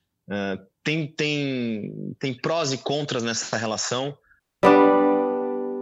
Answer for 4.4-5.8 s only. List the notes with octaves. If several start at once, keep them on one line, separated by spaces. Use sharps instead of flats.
G3 B3 D4